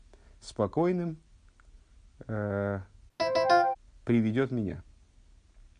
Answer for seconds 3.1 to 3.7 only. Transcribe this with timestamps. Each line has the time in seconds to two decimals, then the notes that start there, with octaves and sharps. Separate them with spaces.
3.20 E4 C5
3.35 E4
3.43 G5
3.50 F4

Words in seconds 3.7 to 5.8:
приведет меня.